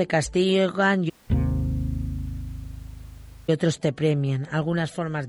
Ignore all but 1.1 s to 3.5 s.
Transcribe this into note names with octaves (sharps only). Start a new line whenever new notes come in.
G#1 D#2 C3 A#3